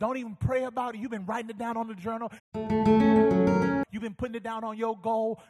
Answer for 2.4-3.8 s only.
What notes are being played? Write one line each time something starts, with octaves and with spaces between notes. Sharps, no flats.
A3
A3
A3
C#4
C#4
F#3
A#4
C#4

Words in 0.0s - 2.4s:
Don't even pray about it. You've been writing it down on the journal.